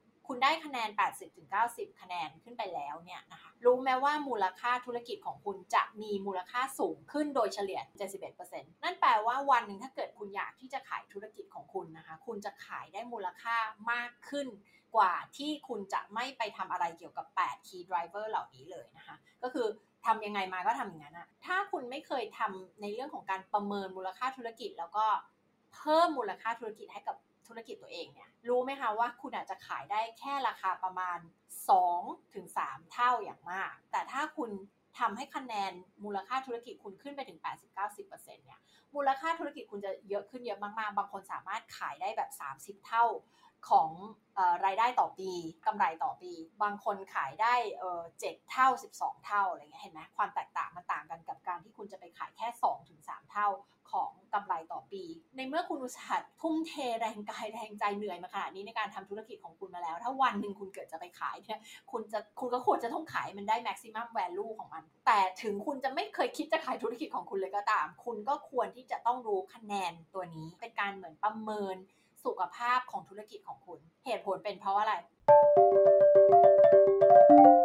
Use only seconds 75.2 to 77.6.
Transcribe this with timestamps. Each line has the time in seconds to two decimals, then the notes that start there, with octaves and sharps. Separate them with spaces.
75.28 D5 A5
75.43 D5
75.57 G4 F5
75.72 G4 D5
75.85 D5 E5
76.01 D5
76.15 G4 D5
76.29 G4 F5
76.44 D5 E5
76.58 D5
76.64 E5
76.72 G4 D5
76.87 G4
77.01 D5 E5
77.10 F5
77.15 D5
77.21 E5
77.29 D4 F5
77.38 G5
77.44 C5 F5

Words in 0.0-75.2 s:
คุณได้คะแนน 80-90 คะแนนขึ้นไปแล้วเนี่ยนะคะรู้ไหมว่ามูลค่าธุรกิจของคุณจะมีมูลค่าสูงขึ้นโดยเฉลี่ย 71%นั่นแปลว่าวันหนึ่งถ้าเกิดคุณอยากที่จะขายธุรกิจของคุณนะคะ คุณจะขายได้มูลค่า มากขึ้น กว่าที่คุณจะไม่ไปทำอะไรเกี่ยวกับ 8 key driver เหล่านี้เลยนะคะ ก็คือ ทำยังไงมาก็ทำอย่างนั้นอะถ้าคุณไม่เคยทำในเรื่องของการประเมินมูลค่าธุรกิจแล้วก็เพิ่มมูลค่าธุรกิจให้กับธุรกิจตัวเองเนี่ยรู้ไหมคะว่าคุณอาจจะขายได้แค่ราคาประมาณ 2-3ถึง เท่าอย่างมาก แต่ถ้าคุณทำให้คะแนนมูลค่าธุรกิจคุณขึ้นไปถึง 80-90%เนี่ย มูลค่าธุรกิจคุณจะเยอะขึ้นเยอะมากๆ บางคนสามารถขายได้แบบ 30 เท่า ของรายได้ต่อปีกำไรต่อปี บางคนขายได้เจ็ดเท่า 12 เท่าอะไรเงี้ยเห็นไหมความแตกต่างมันต่างกันกับการที่คุณจะไปขายแค่ 2-3ถึง เท่าของกำไรต่อปีในเมื่อคุณอุตส่าห์ทุ่มเทแรงกายแรงใจเหนื่อยมาขนาดนี้ในการทำธุรกิจของคุณมาแล้ว ถ้าวันหนึ่งคุณเกิดจะไปขายเนี่ย คุณจะคุณก็ควรจะต้องขายมันได้ maximum value ของมัน แต่ถึงคุณจะไม่เคยคิดจะขายธุรกิจของคุณเลยก็ตาม คุณก็ควรที่จะต้องรู้คะแนนตัวนี้เป็นการเหมือนประเมิน สุขภาพของธุรกิจของคุณ เหตุผลเป็นเพราะอะไร